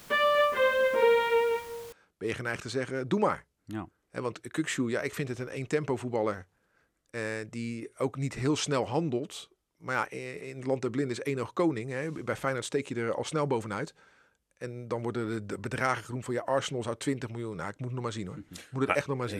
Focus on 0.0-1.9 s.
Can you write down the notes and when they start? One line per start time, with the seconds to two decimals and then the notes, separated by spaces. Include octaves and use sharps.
0.10 D5
0.53 C5
0.96 A#4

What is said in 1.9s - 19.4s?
ben je geneigd te zeggen, doe maar. Ja. Hè, want Kukshu, ja, ik vind het een één-tempo voetballer eh, die ook niet heel snel handelt. Maar ja, in het land der blinden is één oog koning. Hè. Bij Feyenoord steek je er al snel bovenuit. En dan worden de, bedragen genoemd voor je Arsenal zou 20 miljoen. Nou, ik moet het nog maar zien hoor. Ik moet het echt nog maar zien.